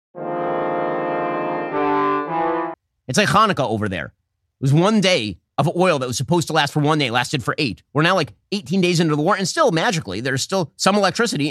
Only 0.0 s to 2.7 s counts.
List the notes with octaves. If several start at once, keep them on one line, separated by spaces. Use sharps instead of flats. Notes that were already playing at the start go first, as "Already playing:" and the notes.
D3 D#3 F3 G#3 A#3 C4
D3 D4 G4
E3 F3